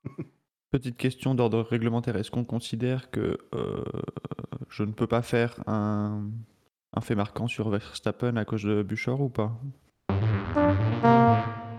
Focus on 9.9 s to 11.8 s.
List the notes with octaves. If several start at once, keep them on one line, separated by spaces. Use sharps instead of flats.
G2
A2
G2
E2
F2 D4
G2
A2
A#2
C3 A#3
A2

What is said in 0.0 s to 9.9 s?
Petite question d'ordre réglementaire. Est-ce qu'on considère que je ne peux pas faire un, un fait marquant sur Verstappen à cause de Buchor ou pas?